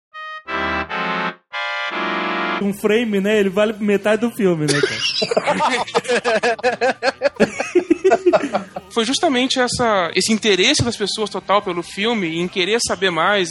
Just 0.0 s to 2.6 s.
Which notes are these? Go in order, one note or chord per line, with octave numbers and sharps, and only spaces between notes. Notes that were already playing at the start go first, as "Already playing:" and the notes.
D#5
D#2 G3 C4 E4 E5
F3 F#3 G#3 C4 F#4 A4
C5 D5 F5 G#5 B5
F#3 G#3 A#3 D4 E4 F4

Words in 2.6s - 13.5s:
um frame, né? Ele vale metade do filme, né, cara? Foi justamente essa, esse interesse das pessoas total pelo filme, em querer saber mais,